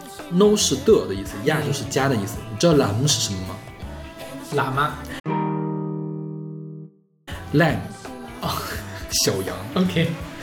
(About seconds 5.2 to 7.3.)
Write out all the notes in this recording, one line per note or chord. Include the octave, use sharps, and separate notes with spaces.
D#3 G3 A#4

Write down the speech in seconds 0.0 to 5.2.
No 是的的意思，亚就是家的意思。你知道 lam 是什么吗 喇嘛